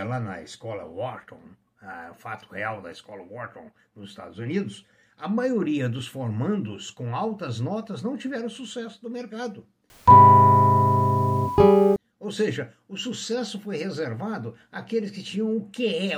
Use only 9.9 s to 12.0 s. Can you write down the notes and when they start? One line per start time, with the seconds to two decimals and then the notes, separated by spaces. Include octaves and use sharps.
10.08 G#2 C3 B5
11.58 G3 G#4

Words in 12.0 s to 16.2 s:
Ou seja, o sucesso foi reservado àqueles que tinham um QE,